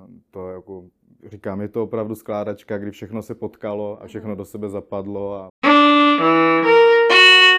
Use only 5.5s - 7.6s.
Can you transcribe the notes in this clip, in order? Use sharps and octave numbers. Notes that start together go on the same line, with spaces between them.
D4
E3
A#4
F#4